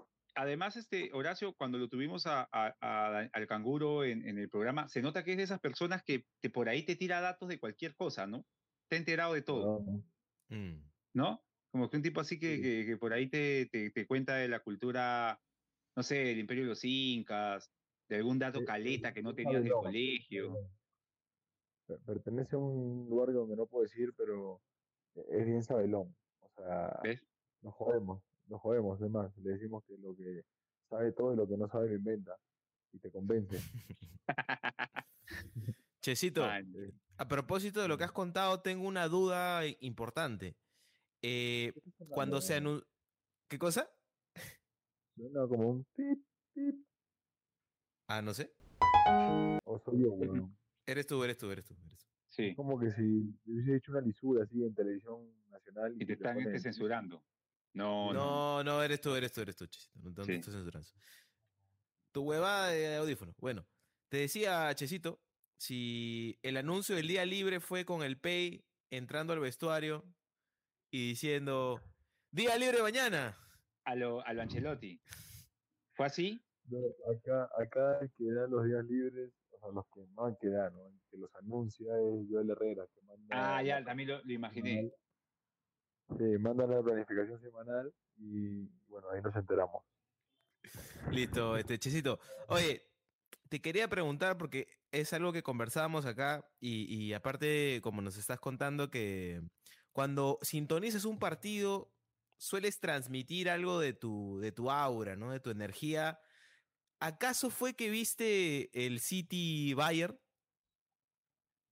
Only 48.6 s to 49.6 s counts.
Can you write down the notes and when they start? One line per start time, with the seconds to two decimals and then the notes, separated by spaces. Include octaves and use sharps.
48.82 B5
48.94 G#5
49.06 G#3 F#5
49.28 D#3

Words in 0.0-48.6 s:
Además, este, Horacio, cuando lo tuvimos a- a- a- al canguro en, en el programa, se nota que es de esas personas que, por ahí te tira datos de cualquier cosa, ¿no? Te ha enterado de todo, ¿no? Mm. ¿no? Como que un tipo así que, Sí. que- que por ahí te, te- te cuenta de la cultura, no sé, del imperio de los incas, de algún dato Sí, caleta que no tenías del colegio. Per- Pertenece a un lugar donde no puedo decir, pero es bien sabelón. O sea, ¿Ves? nos jodemos, nos jodemos, además. Le decimos que lo que sabe todo y lo que no sabe lo inventa. Y te convence. Checito, Man, a propósito de lo que has contado, tengo una duda importante. Eh, cuando se anunció... ¿Qué cosa? Suena como un pip, pip. Ah, no sé.